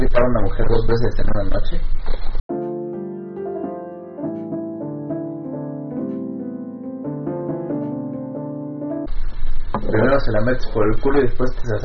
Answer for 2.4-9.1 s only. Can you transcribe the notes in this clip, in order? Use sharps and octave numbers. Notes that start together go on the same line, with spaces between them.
D3 F3 A3 F4
G3 G4
G4
F4
E4
F3 F4
D4
A2 E3 G3 E4
E3 E4
D3 D4
E3 E4
C4
D3 D4
B3
A2 E3 G3 C4
B3
C4
D3 D4
F3 F4
E3 E4
B2 D3 A3 D4
D4
C4
C4
D3 D4
D4
E4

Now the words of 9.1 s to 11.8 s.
Primero se la metes por el culo y después te,